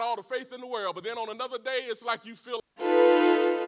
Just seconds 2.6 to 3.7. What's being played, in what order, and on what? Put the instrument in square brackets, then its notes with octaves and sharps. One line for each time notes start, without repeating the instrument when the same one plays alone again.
[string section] D#4 A4 B4 [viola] F4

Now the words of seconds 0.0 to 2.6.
all the faith in the world, but then on another day, it's like you feel